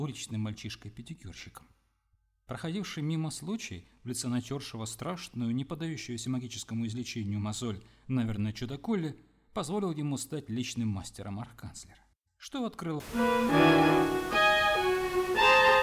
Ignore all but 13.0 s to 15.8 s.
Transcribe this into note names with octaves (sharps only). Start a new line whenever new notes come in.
A#3 B4
D#3 E3 D4 F#4 G#5
F#4
D#5 G#5
F#4
G#4 C5 A5 A#5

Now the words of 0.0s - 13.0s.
уличным мальчишкой-педикюрщиком. Проходивший мимо случай, в лице натершего страшную, не поддающуюся магическому излечению мозоль, наверное, чудаколи, позволил ему стать личным мастером архканцлера, что открыло